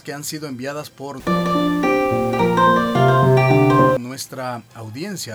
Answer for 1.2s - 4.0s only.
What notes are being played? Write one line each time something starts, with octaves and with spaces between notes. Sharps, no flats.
F3 D5
D5
D4
C4 G4
A#2
G4
F3 A#4
C5
A#3
D5
C3 F4 F5
C5
C3
G4
D3 G4
C5
C4